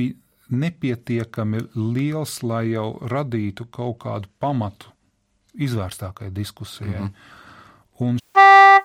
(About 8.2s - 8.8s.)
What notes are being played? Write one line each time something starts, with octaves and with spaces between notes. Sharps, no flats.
G4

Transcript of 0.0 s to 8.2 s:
bija nepietiekami liels, lai jau radītu kaut kādu pamatu izvērstākai diskusijai. Mm -hmm. Un